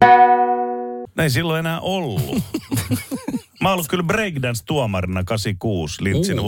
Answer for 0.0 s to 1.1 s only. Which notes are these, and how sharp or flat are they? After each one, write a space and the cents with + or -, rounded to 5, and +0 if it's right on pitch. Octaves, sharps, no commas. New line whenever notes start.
B3 -25 F#4 +0